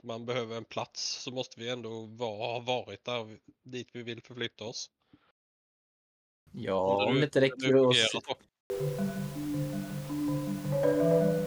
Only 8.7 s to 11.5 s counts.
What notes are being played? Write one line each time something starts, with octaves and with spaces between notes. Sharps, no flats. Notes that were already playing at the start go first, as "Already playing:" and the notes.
Already playing: G4 B4
D3
G3
D3
D4
D3
G3
D3
D4
D3
G3
D3
C#5
D4 B4 D5
E3 E5
B4 D5
G3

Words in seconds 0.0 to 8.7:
man behöver en plats så måste vi ändå vara, ha varit där dit vi vill förflytta oss. Ja, Om det inte räcker att, se-